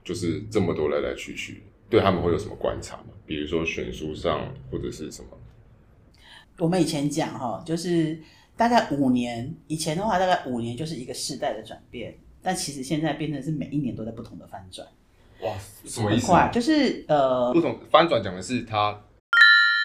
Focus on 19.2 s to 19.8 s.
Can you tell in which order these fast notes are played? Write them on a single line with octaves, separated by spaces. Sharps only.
F6 A#6 A6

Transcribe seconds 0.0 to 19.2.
就是这么多来来去去。对他们会有什么观察吗？比如说选书上或者是什么？我们以前讲哈，就是大概五年以前的话，大概五年就是一个世代的转变，但其实现在变成是每一年都在不同的翻转。哇，什么意思？就是呃，不同翻转讲的是他。